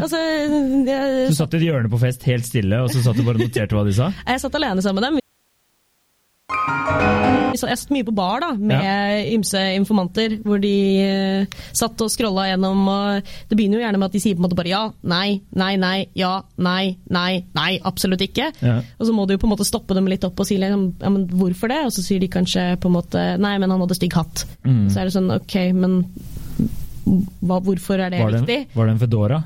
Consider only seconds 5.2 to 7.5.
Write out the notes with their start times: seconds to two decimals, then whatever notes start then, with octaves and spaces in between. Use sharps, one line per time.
6.49 C6 D#6 D7
6.67 C#3 A#5 F6
6.86 G1 D#5 C#6
6.99 F#1 G#3 B4 F#5 D#7
7.23 G2 C4 F#5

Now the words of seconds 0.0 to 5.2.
Altså, Du så satt i et hjørne på fest helt stille, og så satt du bare og noterte hva de sa? jeg satt alene sammen med dem.